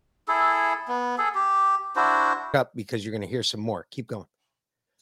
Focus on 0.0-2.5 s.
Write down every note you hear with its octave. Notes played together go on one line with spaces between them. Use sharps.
E4 G#4 A4
B3
G#4 A4
G4
D4 E4 F#4 C5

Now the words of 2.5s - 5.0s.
up because you're going to hear some more. Keep going.